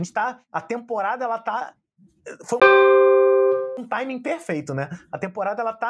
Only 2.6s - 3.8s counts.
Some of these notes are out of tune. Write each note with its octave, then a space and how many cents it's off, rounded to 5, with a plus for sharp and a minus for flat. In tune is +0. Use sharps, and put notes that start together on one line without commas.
G4 +0 C5 +0 D6 +30